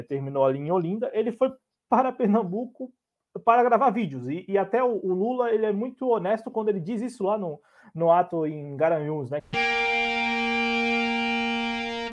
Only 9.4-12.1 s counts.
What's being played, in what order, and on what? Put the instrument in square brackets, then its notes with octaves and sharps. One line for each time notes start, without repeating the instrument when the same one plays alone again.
[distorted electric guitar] A#3 [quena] G5